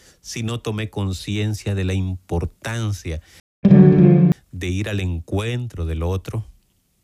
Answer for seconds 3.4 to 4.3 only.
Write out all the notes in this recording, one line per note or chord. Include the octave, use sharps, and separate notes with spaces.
G3
D3 F#3
F#3
F3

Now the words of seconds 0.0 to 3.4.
si no tomé conciencia de la importancia